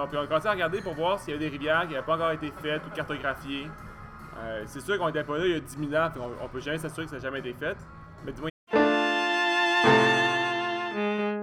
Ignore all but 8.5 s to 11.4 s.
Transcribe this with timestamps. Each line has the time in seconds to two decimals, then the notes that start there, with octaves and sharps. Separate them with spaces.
8.73 A3 D4 F4 A5
9.84 A2 C3 A3
10.94 G#3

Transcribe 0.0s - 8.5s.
a commencé à regarder pour voir s'il y avait des rivières qui n'avaient pas encore été faites ou cartographiées. Euh, c'est sûr qu'on n'était pas là il y a 10 000 ans, on, on peut jamais s'assurer que ça n'a jamais été fait. Mais du moins,